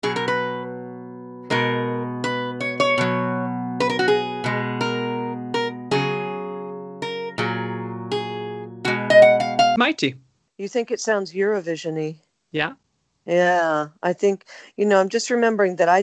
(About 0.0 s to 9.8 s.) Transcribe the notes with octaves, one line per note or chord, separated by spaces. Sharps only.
B2 F#3 G#4
A#4
B4
B2 G#3 A#4
B4
C#5
C#5
B2 F#3
B4
A#4
F#4
G#4
B2 G#3
A#4
A#4
C#3 F#3 G#4
A#4
A#2 F#3 G#4
G#4
B2 G#3 F#4
D#5
F#5
F5
F5